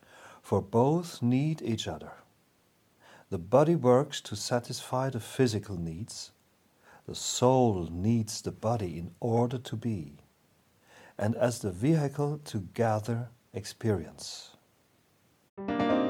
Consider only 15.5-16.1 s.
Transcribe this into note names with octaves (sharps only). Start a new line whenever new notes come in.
G3
A#3 D4
A#2 A#3 D4
C4 D#4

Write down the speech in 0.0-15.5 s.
For both need each other. The body works to satisfy the physical needs, the soul needs the body in order to be, and as the vehicle to gather experience.